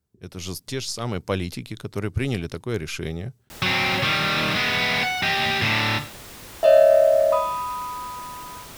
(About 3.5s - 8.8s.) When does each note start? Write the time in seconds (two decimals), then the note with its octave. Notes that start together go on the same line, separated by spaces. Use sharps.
3.62 F#3 C4
4.03 D#3 G3
4.55 G#3 B3
5.03 F#5
5.23 G4 D#5
5.62 A2 D3
6.63 C#5 D#5 E5
7.32 B5 D#6